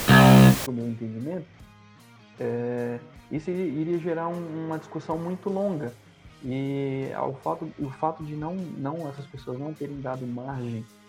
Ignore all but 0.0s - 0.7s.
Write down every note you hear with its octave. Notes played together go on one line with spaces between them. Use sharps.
C2